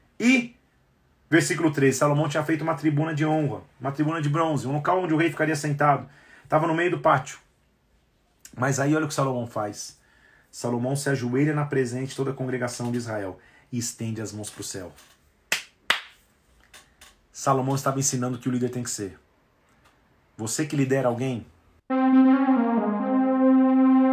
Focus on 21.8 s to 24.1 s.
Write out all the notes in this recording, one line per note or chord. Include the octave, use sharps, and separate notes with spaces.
C4
C4
C4
C#4
C4
A#3
G#3
C4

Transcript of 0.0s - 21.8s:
e, versículo 13, Salomão tinha feito uma tribuna de honra, uma tribuna de bronze, um local onde o rei ficaria sentado, estava no meio do pátio. Mas aí olha o que Salomão faz. Salomão se ajoelha na presença de toda a congregação de Israel e estende as mãos para o céu. Salomão estava ensinando o que o líder tem que ser. Você que lidera alguém,